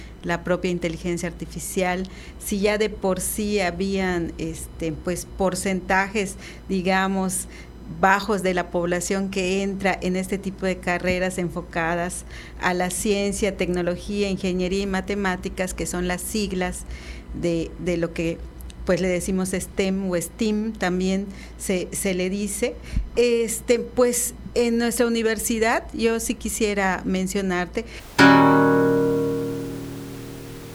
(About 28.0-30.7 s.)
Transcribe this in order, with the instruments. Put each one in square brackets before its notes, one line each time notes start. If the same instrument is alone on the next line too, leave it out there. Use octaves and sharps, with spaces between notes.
[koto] A#2 D#3 G3 C#4 F#4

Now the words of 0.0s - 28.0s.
la propia inteligencia artificial, si ya de por sí habían este, pues porcentajes, digamos, bajos de la población que entra en este tipo de carreras enfocadas a la ciencia, tecnología, ingeniería y matemáticas, que son las siglas de, de lo que pues le decimos STEM o STEAM, también se, se, le dice. Este, pues en nuestra universidad, yo sí quisiera mencionarte